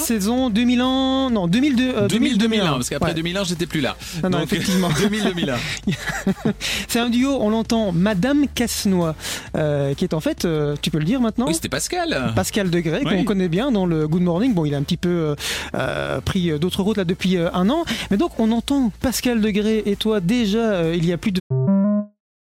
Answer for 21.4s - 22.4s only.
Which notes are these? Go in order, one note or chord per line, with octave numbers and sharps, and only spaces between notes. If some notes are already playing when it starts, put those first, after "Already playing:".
C3
G3
G#3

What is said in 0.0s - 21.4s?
saison 2000 ans. Non, 2002. euh, 2000, 2001, 2001, parce qu'après Ouais. 2001, j'étais plus là. Non, non, Donc, effectivement. 2000, 2001. C'est un duo, on l'entend, Madame Casse-Noix, euh, qui est en fait, euh, tu peux le dire maintenant Oui, c'était Pascal. Pascal Degré, Oui. qu'on connaît bien dans le Good Morning. Bon, il a un petit peu euh, euh, pris d'autres routes là depuis euh, un an. Mais donc, on entend Pascal Degré et toi déjà euh, il y a plus de